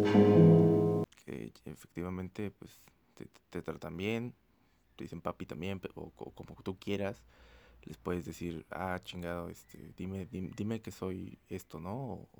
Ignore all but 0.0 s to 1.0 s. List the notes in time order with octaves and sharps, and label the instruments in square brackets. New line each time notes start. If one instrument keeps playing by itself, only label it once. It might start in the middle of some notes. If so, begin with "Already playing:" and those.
Already playing: [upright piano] G#2 G#3
G#2
E3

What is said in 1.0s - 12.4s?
que efectivamente, pues, te, te tratan bien, dicen papi también, o, como tú quieras, les puedes decir, ah, chingado, este, dime, dime, que soy esto, ¿no?